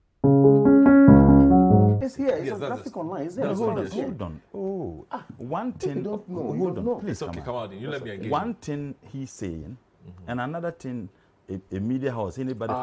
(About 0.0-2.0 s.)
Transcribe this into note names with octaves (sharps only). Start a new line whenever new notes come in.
C#3
G#3
C#4
C#4
C#2
C#4
F#3
G#2